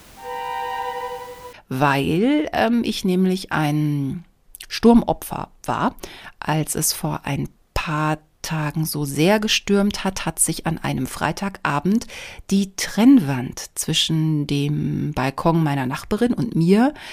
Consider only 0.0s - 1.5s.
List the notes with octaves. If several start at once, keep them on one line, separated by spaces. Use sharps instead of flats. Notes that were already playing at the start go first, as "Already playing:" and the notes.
B4 G5 A#5 B5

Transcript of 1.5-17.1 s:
weil ähm, ich nämlich ein Sturmopfer war, als es vor ein paar Tagen so sehr gestürmt hat, hat sich an einem Freitagabend die Trennwand zwischen dem Balkon meiner Nachbarin und mir